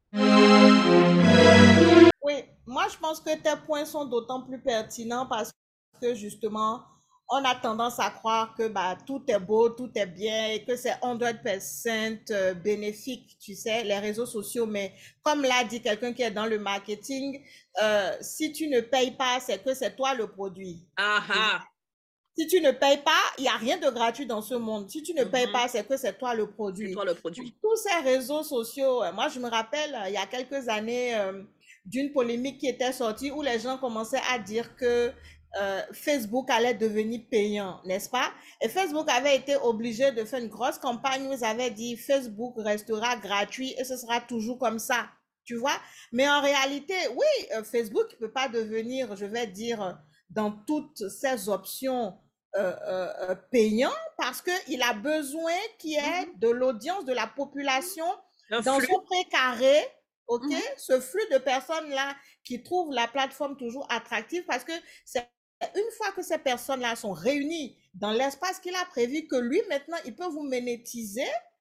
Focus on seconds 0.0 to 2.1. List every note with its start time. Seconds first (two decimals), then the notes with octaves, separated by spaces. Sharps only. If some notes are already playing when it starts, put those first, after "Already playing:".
0.12 G#3 C4 C6 E6
0.73 F3
1.17 G2 A#3 B4 E5 G#6 B6
1.70 E4 F4